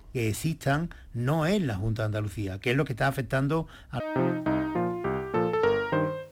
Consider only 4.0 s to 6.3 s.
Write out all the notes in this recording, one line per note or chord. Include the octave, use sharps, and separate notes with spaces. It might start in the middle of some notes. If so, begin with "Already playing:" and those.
Already playing: D#4
C3 F3
C2 D#4
A#2 F3 F4
C2 G4
A#2 F3 A4
A4
G1 A#4
G2 D#3 C5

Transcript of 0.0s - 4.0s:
que existan no es la Junta de Andalucía, que es lo que está afectando a